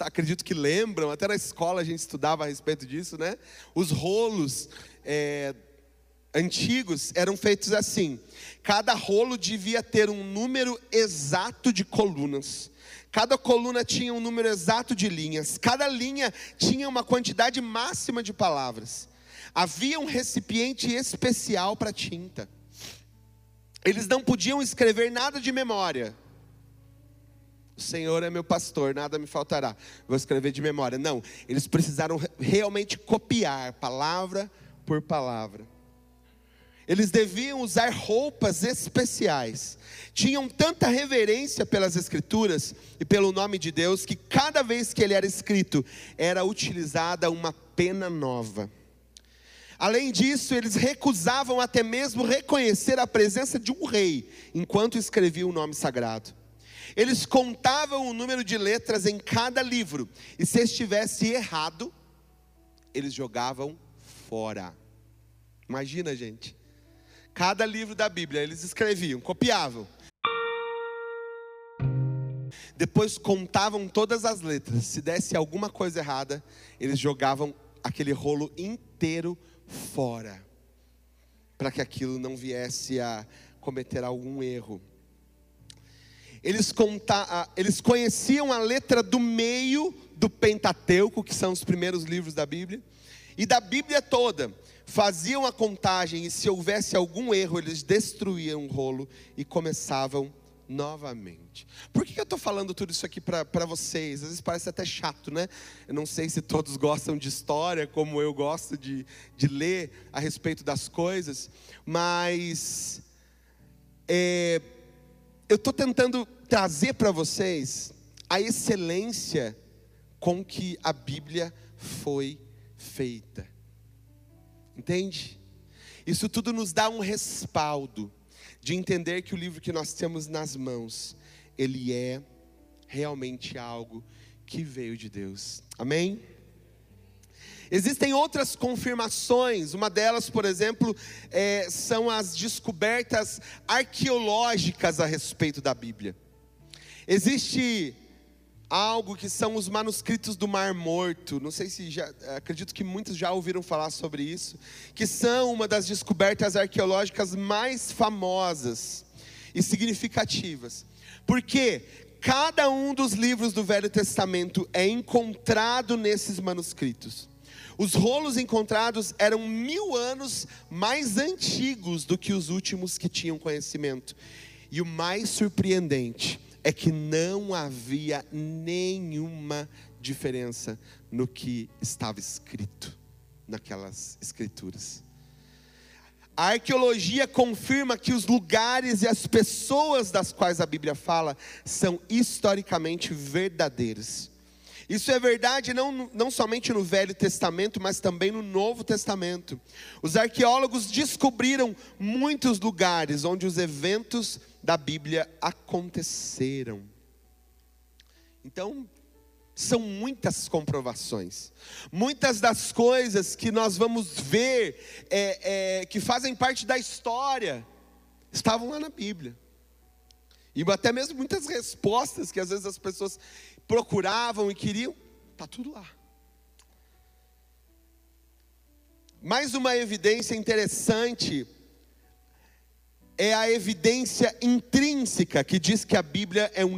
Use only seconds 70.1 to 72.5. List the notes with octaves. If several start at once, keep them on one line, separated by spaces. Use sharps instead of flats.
A#4 D6
C3 D#3